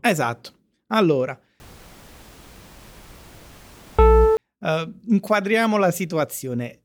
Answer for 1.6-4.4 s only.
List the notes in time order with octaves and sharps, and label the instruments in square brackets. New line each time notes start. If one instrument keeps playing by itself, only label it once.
[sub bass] A#1 [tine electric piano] A4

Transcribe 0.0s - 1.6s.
Esatto. Allora,